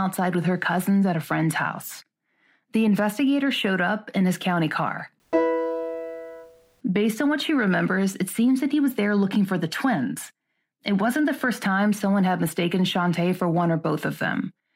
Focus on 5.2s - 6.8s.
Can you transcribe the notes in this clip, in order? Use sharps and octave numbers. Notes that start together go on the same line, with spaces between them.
E4 B4 E5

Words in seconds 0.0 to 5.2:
outside with her cousins at a friend's house. The investigator showed up in his county car.